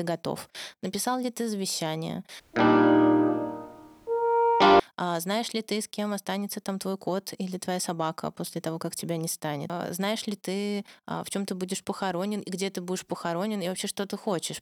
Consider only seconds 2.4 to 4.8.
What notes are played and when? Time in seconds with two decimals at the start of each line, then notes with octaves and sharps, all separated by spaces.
2.56 A#2 G3 D4 D#4
4.10 A#4
4.60 G3 D4 F4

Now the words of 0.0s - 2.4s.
готов. Написал ли ты завещание?